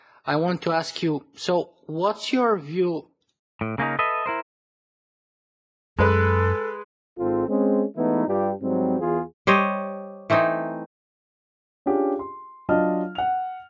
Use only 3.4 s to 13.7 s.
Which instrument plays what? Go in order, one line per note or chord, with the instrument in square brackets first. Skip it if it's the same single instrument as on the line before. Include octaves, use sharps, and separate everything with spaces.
[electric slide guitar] A2
C#3 A#3 C#4 D#4
A4 B4 D#5 E5
E4 A#4 C5
[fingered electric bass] F#2 [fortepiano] G#3 B4 [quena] A4
[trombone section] G#1 G#2 C4 F4 A4
G#3 C4 C#4
E3 G#3 A3 B3 D#4 E4
G2 G3 D4 F4 G4
G#2 F#3 G3 C4
E2 F4 G#4
[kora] G3 C5 C#5 D#5
E3 A3 C4 D#4
[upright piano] C#4 D4 F4 G4 G#4
C6
F#3 D4 F4 D#5 A5 F6
F#5 F7